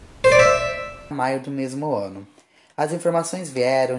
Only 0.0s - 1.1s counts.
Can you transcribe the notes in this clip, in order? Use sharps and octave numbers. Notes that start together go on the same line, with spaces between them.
C5
D5
E5